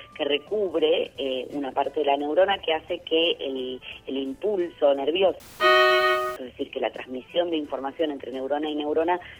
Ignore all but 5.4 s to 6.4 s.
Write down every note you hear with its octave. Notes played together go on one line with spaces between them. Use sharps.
F#4 D#5